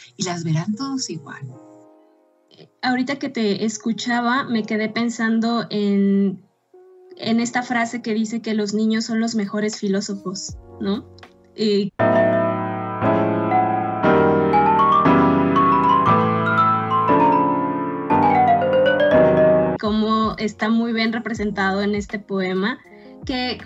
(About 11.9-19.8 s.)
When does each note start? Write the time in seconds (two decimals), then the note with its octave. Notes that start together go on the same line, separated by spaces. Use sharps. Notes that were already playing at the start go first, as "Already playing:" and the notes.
11.99 A2 F#3 B3 D#4 E5
12.16 E5
12.33 E5
13.01 A2 F3 G#3 C#4 E4
13.51 F#5
14.03 F#2 D#3 G3 A#3 D#4
14.53 G#5
14.66 A5
14.79 C#6
14.92 D6
15.05 F#2 C#3 E3 G3 B3
15.56 C#6
15.72 B5
15.84 B5
15.89 C6
16.06 A2 E3 A3 D6
16.46 F6
16.58 E6
16.91 C6
17.08 C#3 F3 A3 D4 B5
17.20 A#5
17.32 B5
18.10 G2 D#3 G3 B3 D#4 A5
18.23 G#5
18.30 G5
18.35 F#5
18.48 F5
18.62 C5
18.73 C5
18.86 C#5
19.00 D5
19.11 E2 C3 D#3 F#3 D#5
19.37 D#5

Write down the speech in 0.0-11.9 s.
y las verán todos igual ahorita que te escuchaba, me quedé pensando en, en esta frase que dice que los niños son los mejores filósofos, ¿no? Y